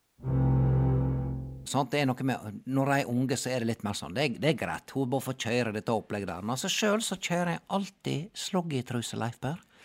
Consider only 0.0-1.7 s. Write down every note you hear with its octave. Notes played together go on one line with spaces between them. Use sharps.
F1 C2 F2 C3 E3